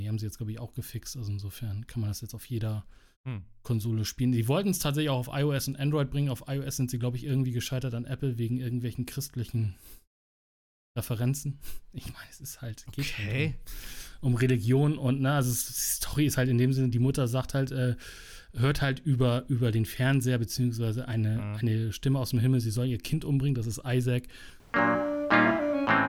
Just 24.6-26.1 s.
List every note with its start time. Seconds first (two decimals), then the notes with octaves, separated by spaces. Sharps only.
24.74 A#2 F#3 A#3 D4
25.30 A#2 G3 A#3 C#4 D#4 F4
25.45 E4
25.59 D4
25.73 C#4
25.87 A2 E3 G#3 C4 C#4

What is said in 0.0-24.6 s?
Die haben sie jetzt, glaube ich, auch gefixt. Also insofern kann man das jetzt auf jeder hm. Konsole spielen. Die wollten es tatsächlich auch auf iOS und Android bringen. Auf iOS sind sie, glaube ich, irgendwie gescheitert an Apple wegen irgendwelchen christlichen Referenzen. Ich meine, es ist halt, geht okay. halt um, um, Religion und, ne, also die Story ist halt in dem Sinne, die Mutter sagt halt, äh, hört halt über, über den Fernseher, beziehungsweise eine, mhm. eine Stimme aus dem Himmel, sie soll ihr Kind umbringen, das ist Isaac.